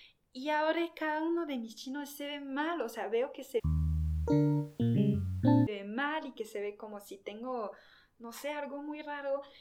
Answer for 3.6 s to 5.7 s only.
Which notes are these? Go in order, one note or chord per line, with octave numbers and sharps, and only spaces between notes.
D#2
D3 D4 A#4
A#2 A#3
C#3 G3 G#3
F#2
A#2 C4 D4 A5